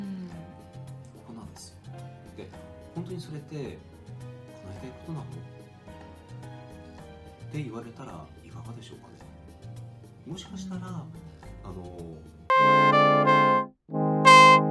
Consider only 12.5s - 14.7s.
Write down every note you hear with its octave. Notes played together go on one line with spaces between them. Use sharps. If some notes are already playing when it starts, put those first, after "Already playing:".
Already playing: C5
D3 G#3 C4 F4
D5
C5
D#3 G#3 C4
C5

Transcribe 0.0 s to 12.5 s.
ここなんです。よで本当にそれって叶えたいことなの？って言われたらいかがでしょうかね？もしかしたらあの